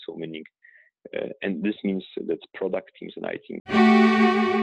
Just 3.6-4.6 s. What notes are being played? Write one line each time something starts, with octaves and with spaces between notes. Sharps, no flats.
A3 F#4 G4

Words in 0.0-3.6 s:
So meaning, uh, and this means that product teams and IT